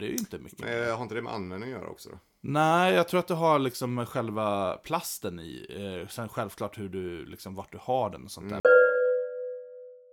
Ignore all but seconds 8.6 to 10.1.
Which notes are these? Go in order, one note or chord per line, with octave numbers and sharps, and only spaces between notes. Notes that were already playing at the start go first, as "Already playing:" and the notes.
B4 D5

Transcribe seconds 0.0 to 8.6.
Det är ju inte mycket. Men har inte det med användning att göra också då? Nej, jag tror att du har liksom själva plasten i. Eh, sen självklart hur du, liksom vart du har den och sånt där.